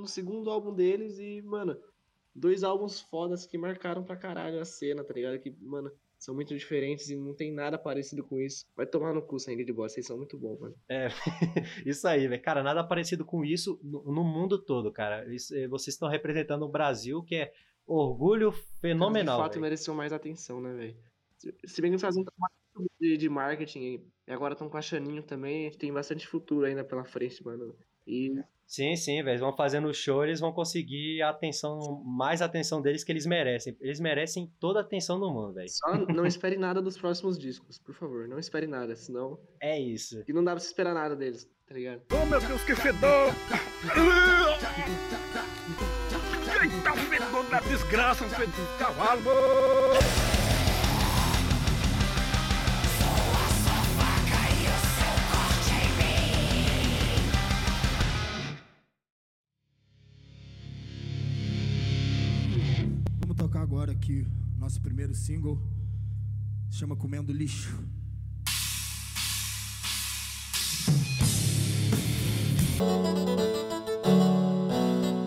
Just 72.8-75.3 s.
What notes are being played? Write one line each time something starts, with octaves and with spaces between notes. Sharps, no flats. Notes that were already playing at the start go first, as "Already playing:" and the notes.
Already playing: F#2 F#3 A3
F#4
E4
D4
B3
A2 A3 D4
D4
E4
A4
F#2 D3 F#3 A3 A4
F#4
B2 F#3 A3
D4